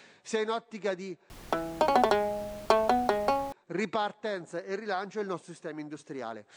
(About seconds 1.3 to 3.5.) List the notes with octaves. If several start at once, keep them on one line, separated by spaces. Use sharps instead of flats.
E3
D#4
C#4
B3
A3
G#3
A3
B3
G#3
C#4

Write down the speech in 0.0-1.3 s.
sia in ottica di